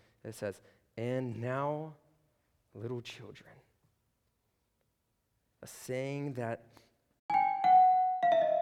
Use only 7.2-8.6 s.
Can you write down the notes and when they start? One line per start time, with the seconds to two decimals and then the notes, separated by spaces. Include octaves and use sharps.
7.30 G#5
7.34 G5
7.64 F#5
8.23 F5
8.32 E5
8.42 D#5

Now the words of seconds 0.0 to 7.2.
It says, And now, little children. A saying that,